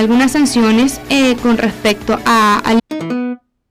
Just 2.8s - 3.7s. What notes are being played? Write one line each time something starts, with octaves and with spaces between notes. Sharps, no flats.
D#4
E3
B3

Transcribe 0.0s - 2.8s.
algunas sanciones eh, con respecto al